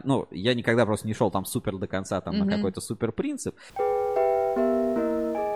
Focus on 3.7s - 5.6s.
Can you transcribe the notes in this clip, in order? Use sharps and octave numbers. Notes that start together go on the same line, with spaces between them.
G#4 B4 G5
G4 B4 E5 G5
B3 G4 A#4 E5
A#3 E4 A#4 D#5
G#4 D#5 G#5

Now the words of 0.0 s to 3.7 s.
Ну, я никогда просто не шел там супер до конца, там, Мгм. на какой-то супер принцип.